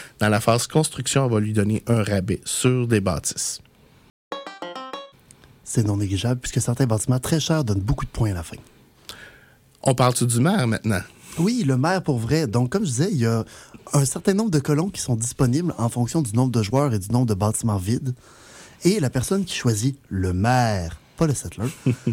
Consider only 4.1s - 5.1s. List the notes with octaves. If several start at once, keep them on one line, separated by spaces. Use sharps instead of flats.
C#5
G4
F3
C4
C#5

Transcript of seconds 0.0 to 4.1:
dans la phase construction, elle va lui donner un rabais sur des bâtisses.